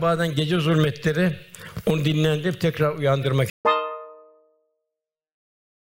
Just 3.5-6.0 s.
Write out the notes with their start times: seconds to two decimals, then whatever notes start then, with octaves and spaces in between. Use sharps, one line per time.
3.65 A#4 D#5 A5 C6 D#6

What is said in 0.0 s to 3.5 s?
bazen gece zulmetleri onu dinlendirip tekrar uyandırmak